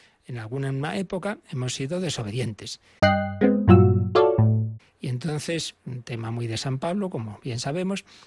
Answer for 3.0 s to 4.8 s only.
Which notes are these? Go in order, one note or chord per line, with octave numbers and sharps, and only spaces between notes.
G2 D#5 G5 F#6 C7
G#3 B3 C4
G2 A#2 F#3 F4 F#4 E6
F4 F#4 A4 C#5 D5 F5
A2